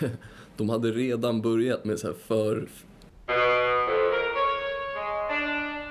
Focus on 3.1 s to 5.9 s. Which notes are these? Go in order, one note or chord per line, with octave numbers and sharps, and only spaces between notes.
B2
F2
A#4
C#5
G#3
D4